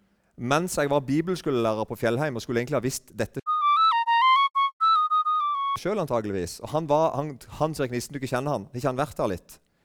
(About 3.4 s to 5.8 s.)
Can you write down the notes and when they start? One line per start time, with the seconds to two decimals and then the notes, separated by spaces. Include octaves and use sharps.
3.47 D#6
3.61 D6
3.77 E6
3.92 A#5
4.07 A#5
4.22 C6
4.36 C#6
4.55 C#6
4.81 E6
4.96 D#6
5.10 D#6
5.25 D#6
5.40 D6
5.55 C#6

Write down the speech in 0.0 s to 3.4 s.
mens jeg var bibelskolelærer på Fjellheim og skulle egentlig ha visst dette